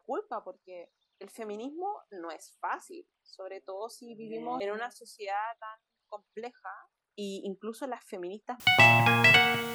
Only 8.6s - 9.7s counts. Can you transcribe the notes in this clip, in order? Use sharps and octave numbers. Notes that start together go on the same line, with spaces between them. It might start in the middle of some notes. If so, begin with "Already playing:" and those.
F#5
A#2 E5
A#3 G#5
E5
A#3 F#5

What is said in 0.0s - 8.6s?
culpa, porque el feminismo no es fácil, sobre todo si vivimos en una sociedad tan compleja y incluso las feministas